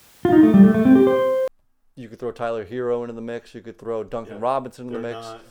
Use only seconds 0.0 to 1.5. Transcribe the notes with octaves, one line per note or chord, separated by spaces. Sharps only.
F4
D#4
A3
G3
A3
A3
C4
G4
C5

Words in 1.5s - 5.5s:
you could throw Tyler Herro into the mix. You could throw Duncan Yeah. Robinson in the mix. not.